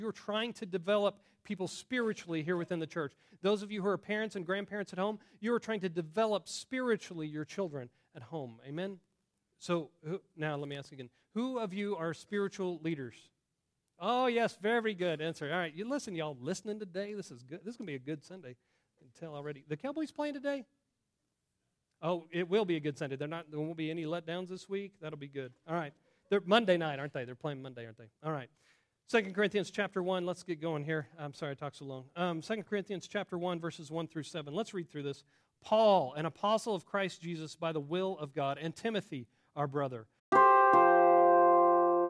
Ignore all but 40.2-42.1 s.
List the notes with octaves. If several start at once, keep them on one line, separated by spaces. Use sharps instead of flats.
G4 C5
F3 C5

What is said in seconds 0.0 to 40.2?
You are trying to develop people spiritually here within the church. Those of you who are parents and grandparents at home, you are trying to develop spiritually your children at home. Amen? So who, now let me ask again who of you are spiritual leaders? Oh, yes, very good answer. All right, you listen, y'all listening today. This is good. This is going to be a good Sunday. I can tell already. The Cowboys playing today? Oh, it will be a good Sunday. They're not, there won't be any letdowns this week. That'll be good. All right. They're Monday night, aren't they? They're playing Monday, aren't they? All right. Second Corinthians chapter 1. Let's get going here. I'm sorry I talked so long. Um, 2 Corinthians chapter 1, verses 1 through 7. Let's read through this. Paul, an apostle of Christ Jesus by the will of God, and Timothy, our brother,